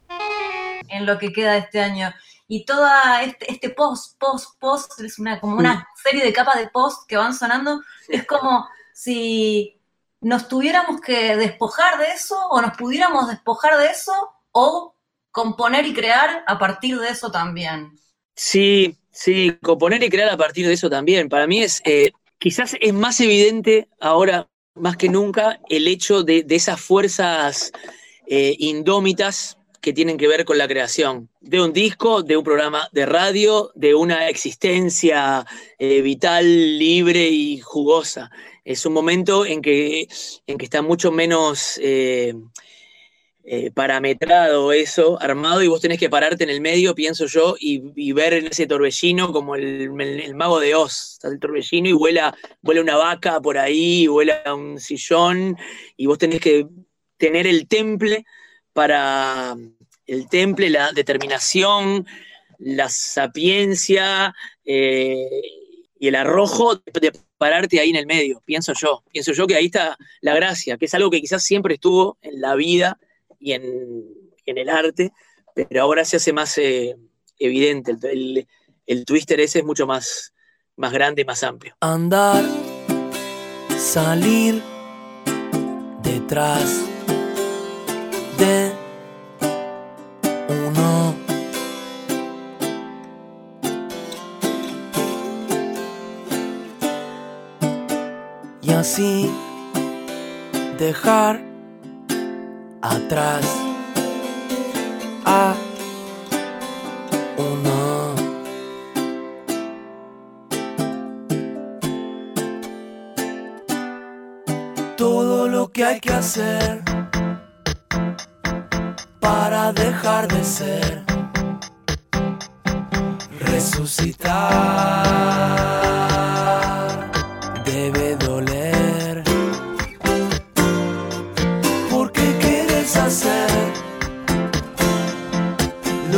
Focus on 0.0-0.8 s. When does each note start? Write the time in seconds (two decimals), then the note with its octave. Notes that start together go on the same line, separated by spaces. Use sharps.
0.10 F4
0.19 G#4
0.29 G#4
0.39 G4
0.50 F#4